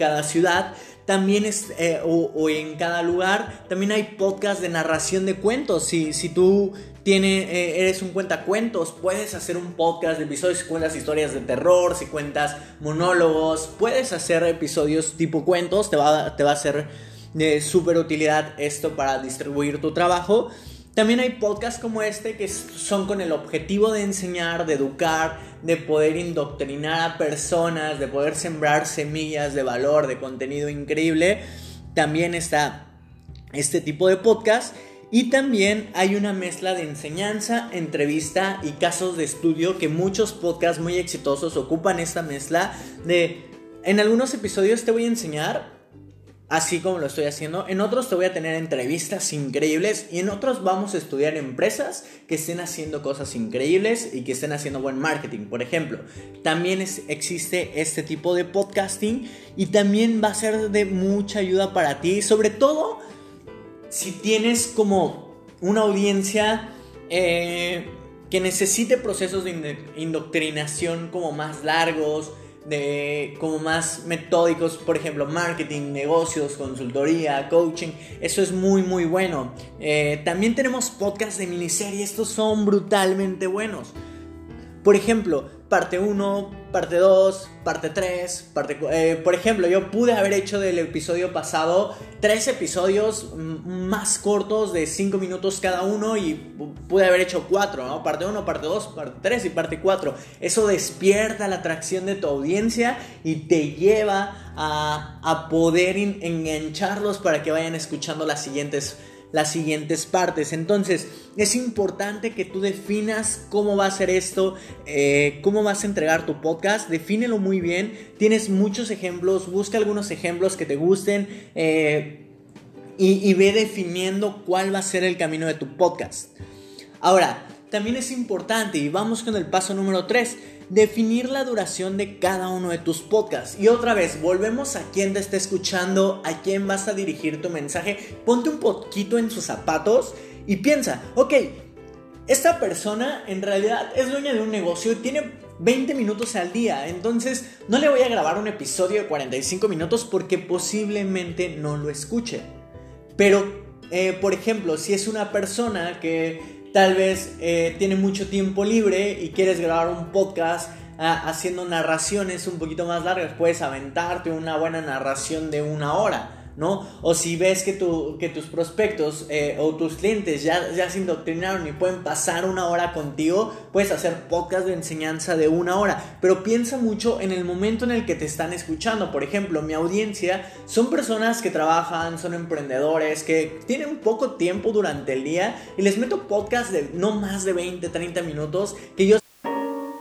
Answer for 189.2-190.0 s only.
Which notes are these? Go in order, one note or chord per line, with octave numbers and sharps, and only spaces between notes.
C#4 D4 A#4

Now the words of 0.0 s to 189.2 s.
cada ciudad. también es, eh, o, en cada lugar, también hay podcast de narración de cuentos. Si, si tú eh, eres un cuentacuentos, puedes hacer un podcast de episodios si cuentas historias de terror, si cuentas monólogos, puedes hacer episodios tipo cuentos, te va, te va a ser de súper utilidad esto para distribuir tu trabajo. También hay podcasts como este que son con el objetivo de enseñar, de educar, de poder indoctrinar a personas, de poder sembrar semillas de valor, de contenido increíble. También está este tipo de podcast. Y también hay una mezcla de enseñanza, entrevista y casos de estudio que muchos podcasts muy exitosos ocupan esta mezcla de... En algunos episodios te voy a enseñar así como lo estoy haciendo. En otros te voy a tener entrevistas increíbles y en otros vamos a estudiar empresas que estén haciendo cosas increíbles y que estén haciendo buen marketing, por ejemplo. También existe este tipo de podcasting y también va a ser de mucha ayuda para ti, sobre todo si tienes como una audiencia eh, que necesite procesos de indoctrinación como más largos, de como más metódicos, por ejemplo, marketing, negocios, consultoría, coaching, eso es muy muy bueno. Eh, también tenemos podcasts de miniserie, estos son brutalmente buenos. Por ejemplo, parte 1, parte 2, parte 3, parte... Eh, por ejemplo, yo pude haber hecho del episodio pasado tres episodios más cortos de 5 minutos cada uno y pude haber hecho cuatro, ¿no? Parte 1, parte 2, parte 3 y parte 4. Eso despierta la atracción de tu audiencia y te lleva a, a poder engancharlos para que vayan escuchando las siguientes las siguientes partes. Entonces, es importante que tú definas cómo va a ser esto, eh, cómo vas a entregar tu podcast, defínelo muy bien. Tienes muchos ejemplos, busca algunos ejemplos que te gusten eh, y, y ve definiendo cuál va a ser el camino de tu podcast. Ahora, también es importante, y vamos con el paso número 3, definir la duración de cada uno de tus podcasts. Y otra vez, volvemos a quien te está escuchando, a quién vas a dirigir tu mensaje. Ponte un poquito en sus zapatos y piensa, ok, esta persona en realidad es dueña de un negocio y tiene 20 minutos al día. Entonces no le voy a grabar un episodio de 45 minutos porque posiblemente no lo escuche. Pero, eh, por ejemplo, si es una persona que Tal vez eh, tiene mucho tiempo libre y quieres grabar un podcast ah, haciendo narraciones un poquito más largas. Puedes aventarte una buena narración de una hora. ¿No? O si ves que, tu, que tus prospectos eh, o tus clientes ya, ya se indoctrinaron y pueden pasar una hora contigo, puedes hacer podcast de enseñanza de una hora. Pero piensa mucho en el momento en el que te están escuchando. Por ejemplo, mi audiencia son personas que trabajan, son emprendedores, que tienen poco tiempo durante el día y les meto podcast de no más de 20, 30 minutos que yo